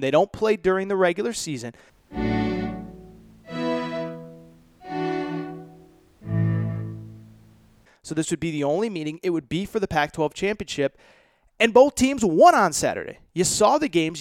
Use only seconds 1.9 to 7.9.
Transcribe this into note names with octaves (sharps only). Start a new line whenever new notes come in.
A1 A2 F#3 D4 F#4
E3 B3 E4 B4 E5
E3 D4 F#4
A1 A2 E3